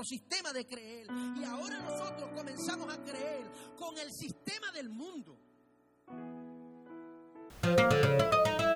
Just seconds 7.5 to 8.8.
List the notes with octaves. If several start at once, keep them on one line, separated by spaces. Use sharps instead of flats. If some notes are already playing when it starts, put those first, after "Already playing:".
F3
A#3
D3
C#3
E4
D#5
D#4
E4